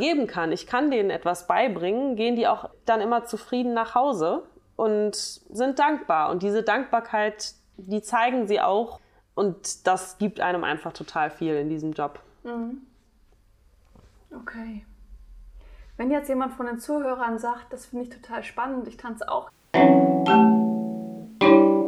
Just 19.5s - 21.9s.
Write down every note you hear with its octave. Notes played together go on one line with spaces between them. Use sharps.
E3 F#3 C4 C#4 D#4
A3 G4 A5
G3 D4 E4 C#5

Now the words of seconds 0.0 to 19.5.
geben kann, ich kann denen etwas beibringen, gehen die auch dann immer zufrieden nach Hause und sind dankbar. Und diese Dankbarkeit, die zeigen sie auch. Und das gibt einem einfach total viel in diesem Job. Mhm. Okay. Wenn jetzt jemand von den Zuhörern sagt, das finde ich total spannend, ich tanze auch